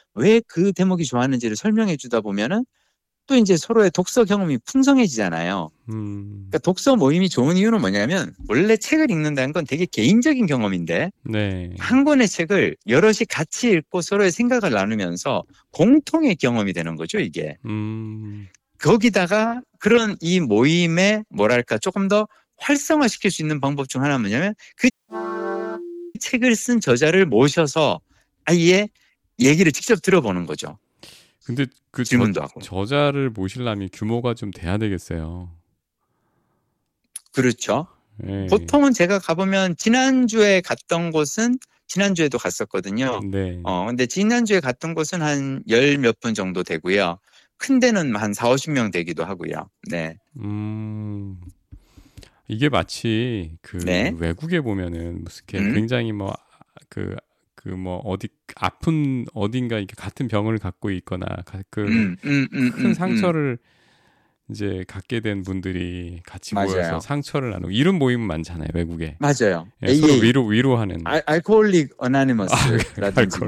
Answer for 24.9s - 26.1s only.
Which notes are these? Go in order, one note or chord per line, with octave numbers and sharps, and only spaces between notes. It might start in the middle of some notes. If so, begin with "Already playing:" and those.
G3 A3 F4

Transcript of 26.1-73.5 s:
책을 쓴 저자를 모셔서 아예 얘기를 직접 들어보는 거죠. 근데 그 저, 질문도 하고. 저자를 모시려면 규모가 좀 돼야 되겠어요. 그렇죠. 네. 보통은 제가 가보면 지난주에 갔던 곳은 지난주에도 갔었거든요. 네. 어, 근데 지난주에 갔던 곳은 한 열 몇 분 정도 되고요. 큰 데는 한 4, 50명 되기도 하고요. 네. 음. 이게 마치 그 네. 외국에 보면은 무슨 음. 굉장히 뭐 그 그 뭐 어디 아픈 어딘가 이렇게 같은 병을 갖고 있거나 그 음, 음, 음, 큰 음, 상처를 이제 갖게 된 분들이 같이 맞아요. 모여서 상처를 나누고 이런 모임은 많잖아요 외국에 맞아요. 예, 서로. 위로 위로하는 알, 알코올릭 어나니머스라든지 알코올.